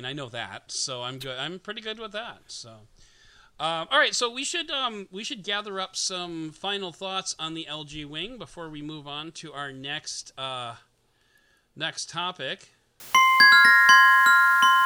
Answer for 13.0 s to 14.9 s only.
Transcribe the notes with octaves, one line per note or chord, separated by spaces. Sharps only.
C6 C7
G#6
F6
A#6
C6 G#6
F6
C6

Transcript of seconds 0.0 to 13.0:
I know that. So I'm good. I'm pretty good with that. So um, all right, so we should um, we should gather up some final thoughts on the LG Wing before we move on to our next uh, next topic.